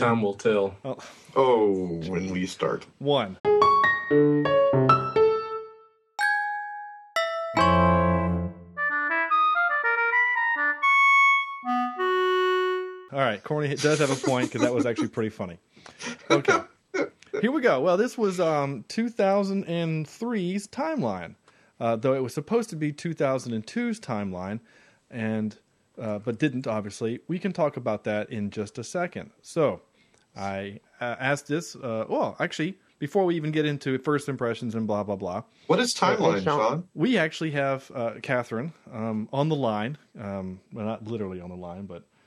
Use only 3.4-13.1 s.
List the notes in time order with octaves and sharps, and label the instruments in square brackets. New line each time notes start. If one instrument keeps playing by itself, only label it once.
[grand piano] G#4
C#6
A#6
D3
C#5
C3
E6
A4
[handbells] G#5 G6 G#6
E5 E6 B6
[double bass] F2 [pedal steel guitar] E4 C5 C#5 [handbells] G#5 C#6
[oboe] D5
D4
E4
D#6
F5
D5
A#4
A#4
B5
A#5
D4
[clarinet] C#6
B3
F#4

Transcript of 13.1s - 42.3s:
All right. Corny does have a point because that was actually pretty funny. Okay. Here we go. Well, this was um, 2003's timeline, uh, though it was supposed to be 2002's timeline, and uh, but didn't obviously. We can talk about that in just a second. So, I uh, asked this. Uh, well, actually, before we even get into first impressions and blah blah blah, What is timeline, Hey, Sean. Sean? we actually have uh, Catherine um, on the line. Um, well, not literally on the line, but